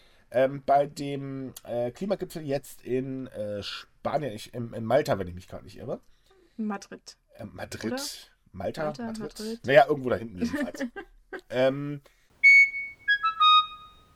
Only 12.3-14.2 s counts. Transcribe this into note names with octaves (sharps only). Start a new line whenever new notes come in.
C#7
G#6
E6
D#6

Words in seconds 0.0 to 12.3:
ähm, bei dem äh, Klimagipfel jetzt in äh, Spanien, ich, in, in, Malta, wenn ich mich gerade nicht irre. Madrid. Äh, Madrid. Oder? Malta? Malta Madrid? Madrid? Naja, irgendwo da hinten jedenfalls. ähm,